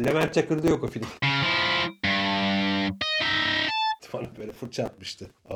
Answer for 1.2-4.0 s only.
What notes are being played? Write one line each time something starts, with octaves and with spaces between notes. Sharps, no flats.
C#3
F3 E4
G2
D#5
D#4 E5
A5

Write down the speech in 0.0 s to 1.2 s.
Levent Çakır'da yok o film.